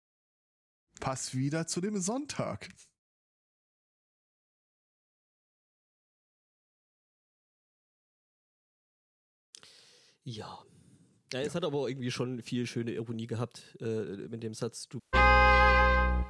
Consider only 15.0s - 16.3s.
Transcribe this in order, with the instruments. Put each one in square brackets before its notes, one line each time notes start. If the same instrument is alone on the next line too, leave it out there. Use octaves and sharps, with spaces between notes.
[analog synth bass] B1 [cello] G#4 [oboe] C5